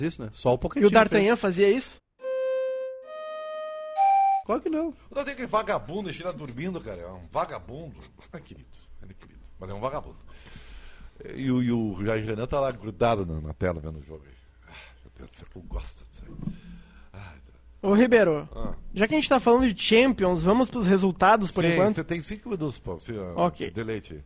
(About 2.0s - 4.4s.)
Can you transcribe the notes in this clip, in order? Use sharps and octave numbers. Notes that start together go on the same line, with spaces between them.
C5
D#5
G5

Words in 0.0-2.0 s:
isso, né? Só o E Pochettino o D'Artagnan fazia isso?